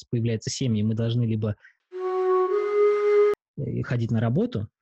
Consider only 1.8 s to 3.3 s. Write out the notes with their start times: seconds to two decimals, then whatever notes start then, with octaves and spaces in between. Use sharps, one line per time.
1.93 F#4
2.50 G#4